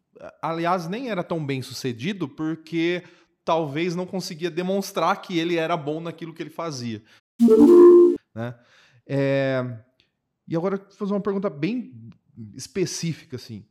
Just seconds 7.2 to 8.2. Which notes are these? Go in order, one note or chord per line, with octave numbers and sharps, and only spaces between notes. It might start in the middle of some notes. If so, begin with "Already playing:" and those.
A#3
A4
D4
F4